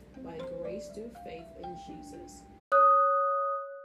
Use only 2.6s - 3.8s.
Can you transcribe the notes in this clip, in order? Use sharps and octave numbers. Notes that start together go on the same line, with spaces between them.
C#5 D#6 F#6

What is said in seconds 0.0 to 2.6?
by grace through faith in Jesus.